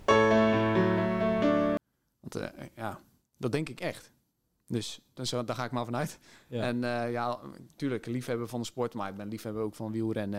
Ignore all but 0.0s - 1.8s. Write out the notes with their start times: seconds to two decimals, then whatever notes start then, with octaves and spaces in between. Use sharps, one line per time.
0.08 A2 A4 C#5
0.31 A3
0.53 A2
0.75 F#3
0.97 A3
1.20 A3
1.42 D4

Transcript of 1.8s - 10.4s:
Want uh, ja, dat denk ik echt. Dus, dus daar ga ik maar vanuit. Ja. En uh, ja, natuurlijk liefhebber van de sport, maar ik ben liefhebber ook van wielrennen.